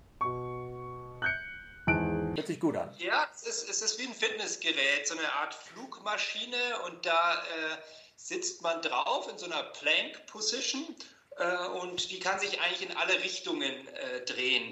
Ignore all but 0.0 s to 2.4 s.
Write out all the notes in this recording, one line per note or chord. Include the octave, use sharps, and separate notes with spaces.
B2 C#6
F#6 G6 C#7
G#1 E2 G#4 A5 F#6 D7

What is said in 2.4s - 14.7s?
Hört sich gut an. Ja, es ist, es ist wie ein Fitnessgerät, so eine Art Flugmaschine und da äh, sitzt man drauf in so einer Plank Position äh, und die kann sich eigentlich in alle Richtungen äh, drehen.